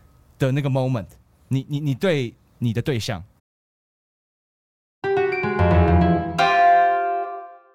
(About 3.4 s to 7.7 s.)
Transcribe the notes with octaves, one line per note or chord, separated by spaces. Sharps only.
G4
F#4
D7
G#3
F2
E2
F3
E4
F4 G4 C5 F5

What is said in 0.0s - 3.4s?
的那个 moment，你你你对你的对象，